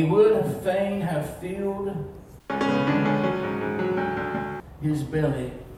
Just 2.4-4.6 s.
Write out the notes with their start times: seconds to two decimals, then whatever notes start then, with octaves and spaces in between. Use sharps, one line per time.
2.50 C#2 C#4
2.61 C#4
2.68 C#3 B3
2.87 C#2 D3 D4
3.05 C#2 C#4
3.23 F#3 C#4
3.43 G#2
3.61 G#2
3.79 F#3
3.97 D2
4.17 D2
4.35 D2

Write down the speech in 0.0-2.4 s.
would have fain have filled